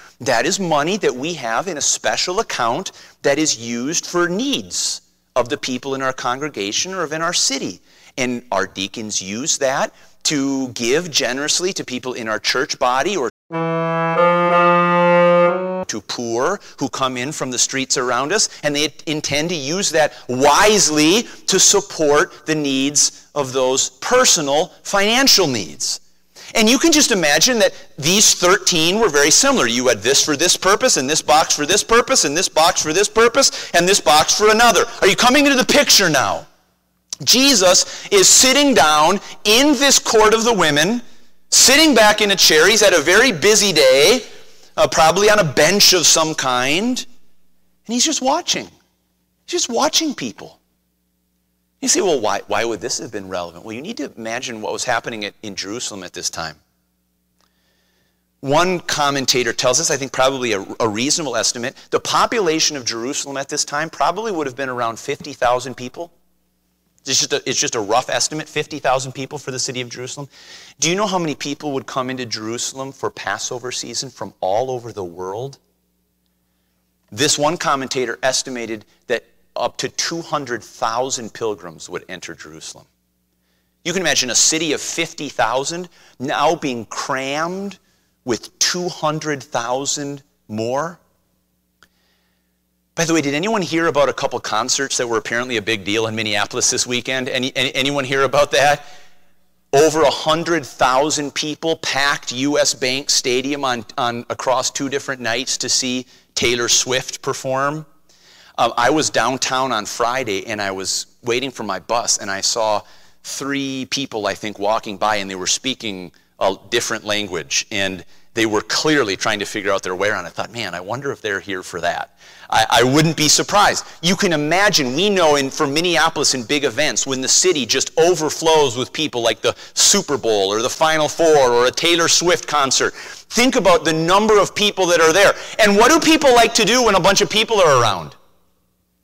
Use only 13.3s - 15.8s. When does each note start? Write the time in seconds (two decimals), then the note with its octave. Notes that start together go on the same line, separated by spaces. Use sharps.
13.51 E3
14.16 F3
14.50 F3
15.48 F#3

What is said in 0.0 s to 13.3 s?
That is money that we have in a special account that is used for needs of the people in our congregation or in our city. And our deacons use that to give generously to people in our church body or